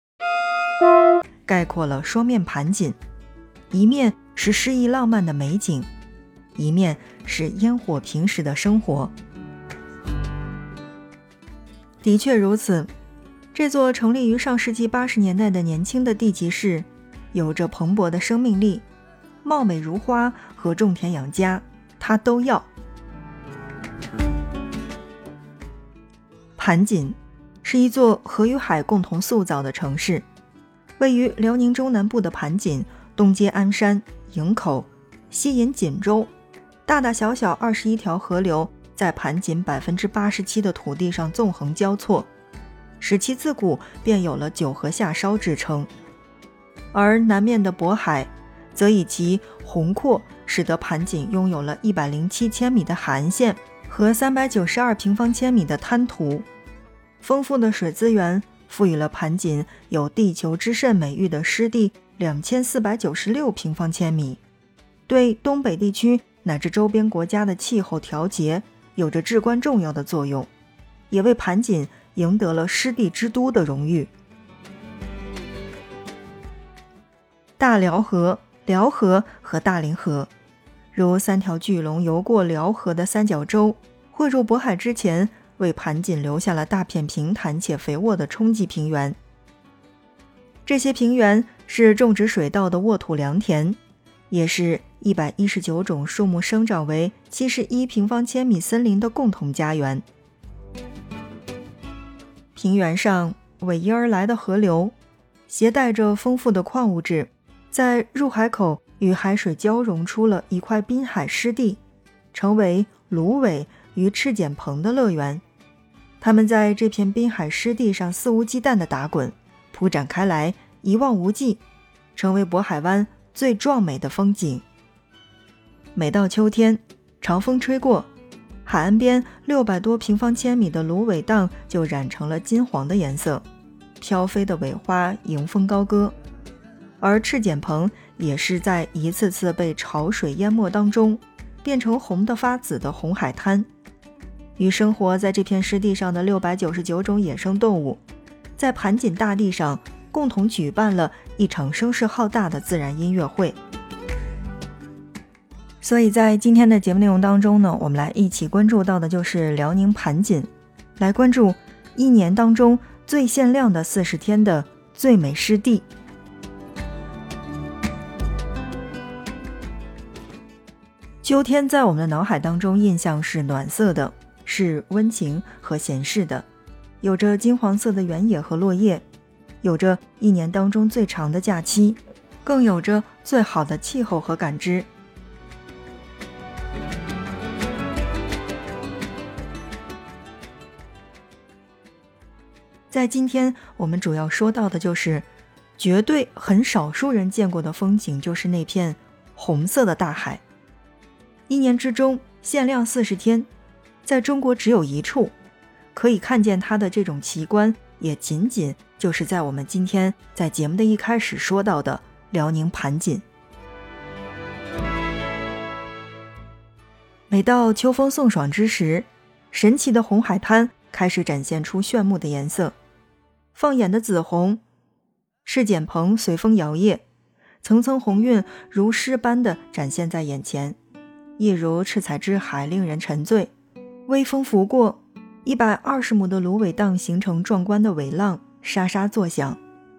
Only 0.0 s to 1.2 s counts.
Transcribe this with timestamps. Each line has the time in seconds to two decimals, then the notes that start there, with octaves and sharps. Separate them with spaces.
0.21 F5 D#6
0.81 F4 E5